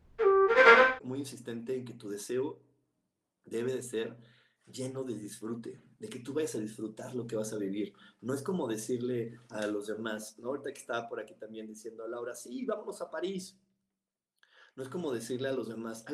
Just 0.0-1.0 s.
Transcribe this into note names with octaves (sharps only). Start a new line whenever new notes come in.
A#4
G4
A#4
C5
A#4
C5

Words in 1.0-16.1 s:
muy insistente en que tu deseo debe de ser lleno de disfrute, de que tú vayas a disfrutar lo que vas a vivir. No es como decirle a los demás, ¿no? ahorita que estaba por aquí también diciendo a Laura, sí, vámonos a París. No es como decirle a los demás, Ay,